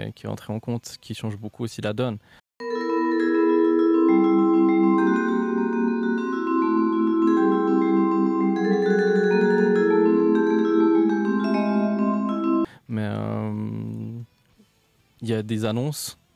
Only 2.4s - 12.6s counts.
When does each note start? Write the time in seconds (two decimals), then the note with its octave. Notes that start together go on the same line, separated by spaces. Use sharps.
2.60 B3 A#4
2.70 E4 A4
2.81 A#4
2.90 B3
3.05 B3
3.12 A4
3.20 E4 G#4
3.35 B3
3.49 E4
3.65 E4
3.79 E4
3.94 C4
4.09 G3
4.24 E4
4.39 C4
4.54 C4
4.69 G3
4.83 C4
4.98 A#3 G4
5.07 F#4
5.13 A#3 G4
5.28 F#4
5.43 A#3
5.58 A#3
5.73 A#3
5.88 A#3
6.03 F#4
6.18 C4 F#4
6.33 E4
6.47 C4
6.62 A3
6.77 A3
6.93 E4
7.07 E4
7.22 C4
7.27 G#4
7.37 G3 G4
7.52 E4
7.67 C4
7.82 G3
7.97 C4
8.11 C4
8.26 C4
8.41 G3
8.56 F#3 G#4
8.65 A4
8.71 F#3 G#4
8.82 A4
8.86 F#4 G#4
8.99 F#4 A4
9.08 G#4
9.16 F#4 A4
9.24 G#4
9.31 A#3 A4
9.41 G#4
9.46 F#4 A4
9.58 A#3 G#4
9.76 E4 G#4
9.90 A3
10.05 C4
10.20 A3
10.35 A3 G4
10.47 A3 G#4
10.59 G4
10.65 E4
10.80 A3
10.95 G#3
11.10 G#3 G4
11.25 C4 G4
11.40 F4 E5
11.54 G#3 D#5
11.69 G#3
11.84 G#3
11.99 C4
12.14 C4
12.29 E4
12.44 C4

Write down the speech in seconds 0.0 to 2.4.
qui est entré en compte, qui change beaucoup aussi la donne.